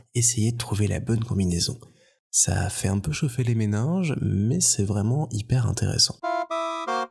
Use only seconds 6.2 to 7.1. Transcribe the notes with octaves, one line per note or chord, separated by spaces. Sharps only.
E4 F4 F5
E4 E5 D6 D#6
A#3 F#4 C5 C6 D6 F6